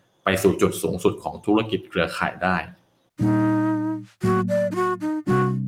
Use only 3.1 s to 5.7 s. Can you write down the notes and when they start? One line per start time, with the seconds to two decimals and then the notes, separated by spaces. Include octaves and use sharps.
3.19 A#2 G3 D4 D#4
4.23 A2 F#3 A#3 F#4
4.49 D5
4.71 D#4
4.75 F#4
5.01 D#4
5.26 C3 G3 D4 F#4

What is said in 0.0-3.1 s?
ไปสู่จุดสูงสุดของธุรกิจเครือข่ายได้